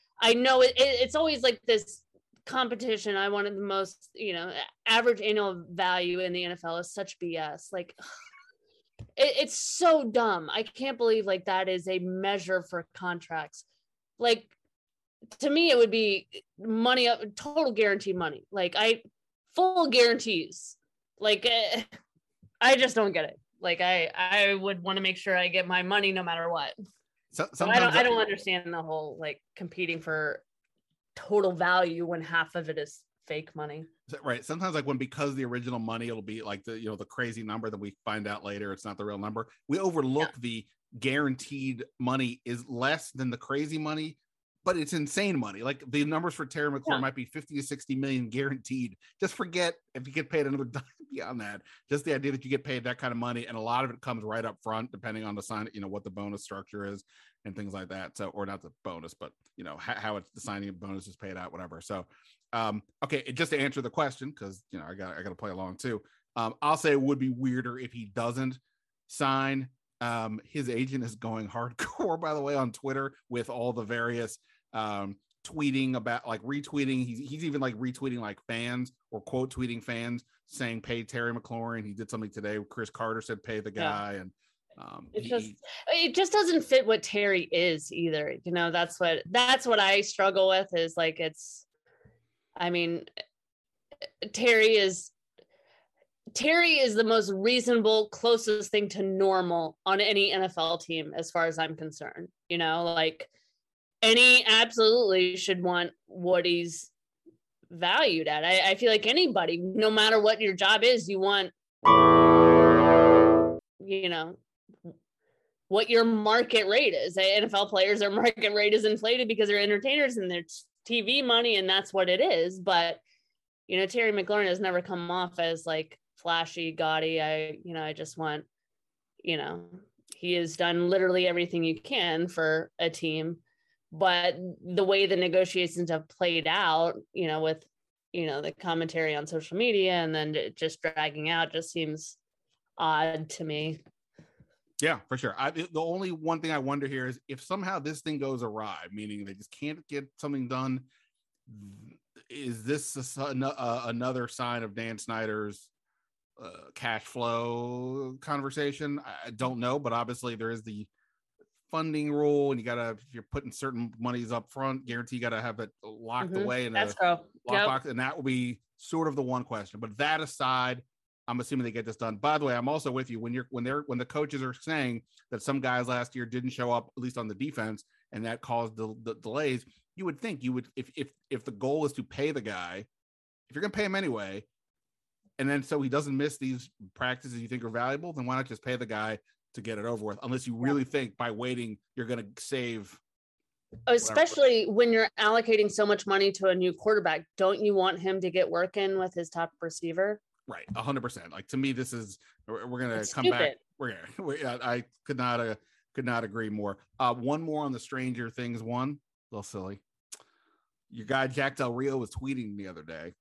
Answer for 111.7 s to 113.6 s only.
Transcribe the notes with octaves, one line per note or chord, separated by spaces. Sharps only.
E2 A2 B5 C#6 D6